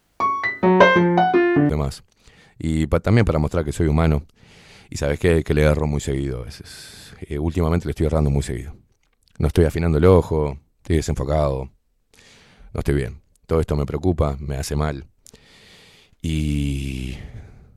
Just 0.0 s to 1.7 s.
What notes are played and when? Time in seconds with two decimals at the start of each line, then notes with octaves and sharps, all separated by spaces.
0.20 C#6
0.44 B6
0.63 F#3
0.80 C5
0.96 F3
1.17 F#5
1.34 F4
1.56 D3